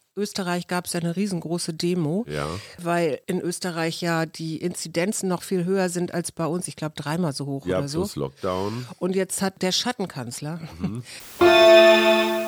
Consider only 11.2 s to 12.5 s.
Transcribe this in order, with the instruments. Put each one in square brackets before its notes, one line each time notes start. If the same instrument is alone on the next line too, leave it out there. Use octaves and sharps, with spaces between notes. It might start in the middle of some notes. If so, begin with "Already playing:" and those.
[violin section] A3 D#6 A6 [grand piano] F4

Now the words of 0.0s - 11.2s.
Österreich gab es ja eine riesengroße Demo, Ja. weil in Österreich ja die Inzidenzen noch viel höher sind als bei uns. Ich glaube dreimal so hoch Ja, oder so. plus Lockdown. Und jetzt hat der Schattenkanzler Mhm.